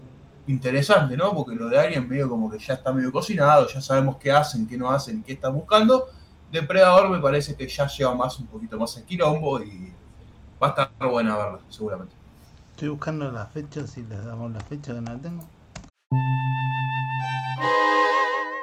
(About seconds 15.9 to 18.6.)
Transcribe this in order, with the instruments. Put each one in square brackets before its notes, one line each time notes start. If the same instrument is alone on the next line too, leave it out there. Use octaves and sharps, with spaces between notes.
[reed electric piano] C3 [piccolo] A5
[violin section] G5
[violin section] D#4 G#4 B4 [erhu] C5 [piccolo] A#6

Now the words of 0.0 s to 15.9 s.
interesante, ¿no? Porque lo de Alien medio como que ya está medio cocinado, ya sabemos qué hacen, qué no hacen, qué están buscando. Depredador me parece que ya lleva más un poquito más en quilombo y va a estar buena verla, seguramente. estoy buscando las fechas y les damos las fechas que no la tengo.